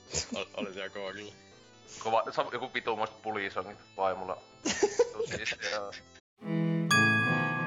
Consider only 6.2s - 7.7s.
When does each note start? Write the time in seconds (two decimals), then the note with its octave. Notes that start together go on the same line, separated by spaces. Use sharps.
6.41 E3 G#3
6.91 A2 C#3 D6 G#6 D#7
7.22 B2 D#3 F3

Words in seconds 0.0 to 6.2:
Ol, oli siellä kova kyllä. Kova, joku vitumoista pulisongit vaimolla. Tosi